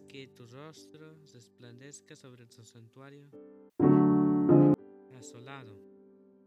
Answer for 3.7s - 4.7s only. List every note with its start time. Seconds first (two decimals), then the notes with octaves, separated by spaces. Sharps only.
3.79 D3 F#3 A3
4.49 D3 F3 G#3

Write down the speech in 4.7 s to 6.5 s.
asolado,